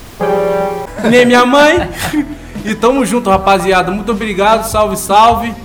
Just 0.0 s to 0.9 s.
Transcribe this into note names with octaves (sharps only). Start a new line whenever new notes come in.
F3 G3 G#4 C#5 G5